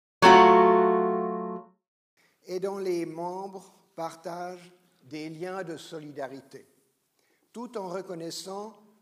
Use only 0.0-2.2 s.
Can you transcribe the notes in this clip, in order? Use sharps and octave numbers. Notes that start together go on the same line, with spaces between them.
F#3 A3 F4 F#4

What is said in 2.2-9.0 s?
et dont les membres partagent des liens de solidarité tout en reconnaissant